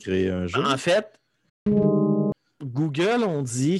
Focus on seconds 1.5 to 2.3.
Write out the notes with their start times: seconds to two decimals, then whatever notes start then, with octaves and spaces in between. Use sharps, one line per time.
1.66 G#3
1.72 D3
1.77 G3
1.82 D#3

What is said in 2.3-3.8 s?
Google ont dit